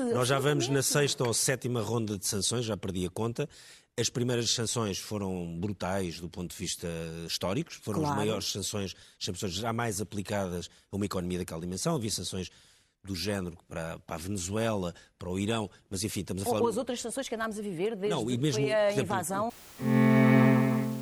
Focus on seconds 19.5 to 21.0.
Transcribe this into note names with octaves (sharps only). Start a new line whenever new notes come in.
C3 A3